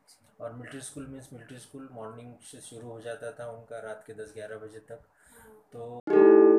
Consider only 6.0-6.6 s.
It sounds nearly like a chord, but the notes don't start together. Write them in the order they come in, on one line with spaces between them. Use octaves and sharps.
D#4 G4 A4 A3 E4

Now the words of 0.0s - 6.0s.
और military school means military school morning से शुरू हो जाता था उनका रात के दस ग्यारह बजे तक। तो